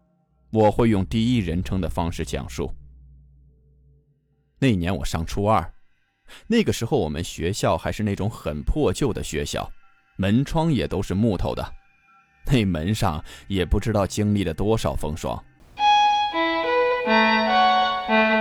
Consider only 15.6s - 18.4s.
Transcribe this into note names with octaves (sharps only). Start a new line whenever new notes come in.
G#5
E4
B4
A3 A#5
C#5 F#5
A3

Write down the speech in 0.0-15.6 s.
我会用第一人称的方式讲述。那年我上初二，那个时候我们学校还是那种很破旧的学校，门窗也都是木头的，那门上也不知道经历了多少风霜，